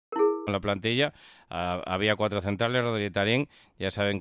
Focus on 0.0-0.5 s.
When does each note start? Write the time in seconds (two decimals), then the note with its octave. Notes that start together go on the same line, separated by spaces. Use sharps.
0.12 A#4
0.16 E4
0.19 G#4